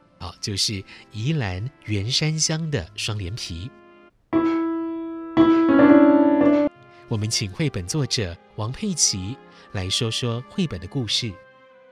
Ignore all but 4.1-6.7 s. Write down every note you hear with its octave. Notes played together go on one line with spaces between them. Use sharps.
E4
E4
C#4
D4
E4
D4